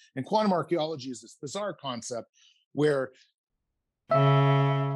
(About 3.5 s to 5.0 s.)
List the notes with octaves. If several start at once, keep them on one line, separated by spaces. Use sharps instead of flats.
C#3 E5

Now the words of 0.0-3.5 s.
And quantum archaeology is this bizarre concept where